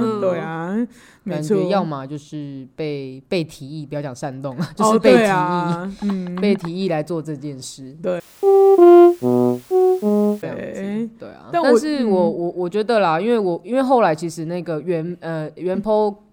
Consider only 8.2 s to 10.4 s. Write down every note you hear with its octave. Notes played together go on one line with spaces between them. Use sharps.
G4
F4
B2
F#4
G#3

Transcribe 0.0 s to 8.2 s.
嗯。对啊，没感错，觉要么就是被被提议，不要讲煽动， 就哦是被提对议，啊，嗯， 被提议来做这件事，对。